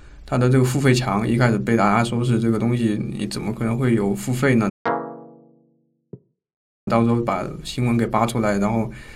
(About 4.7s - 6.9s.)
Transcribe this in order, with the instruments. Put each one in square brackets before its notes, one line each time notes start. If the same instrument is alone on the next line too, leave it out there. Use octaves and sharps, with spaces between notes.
[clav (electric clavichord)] C#3 E3 A#3